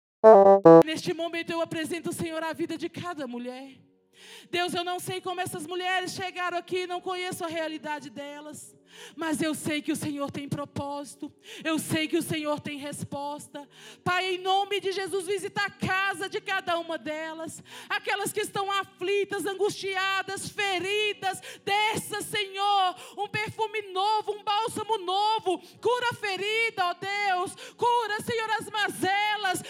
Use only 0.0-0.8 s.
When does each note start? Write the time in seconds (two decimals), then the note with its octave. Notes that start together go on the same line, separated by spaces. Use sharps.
0.24 A3
0.34 G3
0.45 G3
0.65 E3